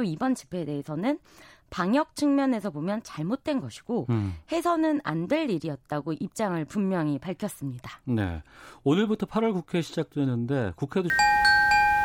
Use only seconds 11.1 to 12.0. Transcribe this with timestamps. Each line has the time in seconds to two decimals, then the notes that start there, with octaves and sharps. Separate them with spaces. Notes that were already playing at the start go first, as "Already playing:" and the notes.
Already playing: G6 A#6
11.19 G#5
11.45 G6
11.71 G#5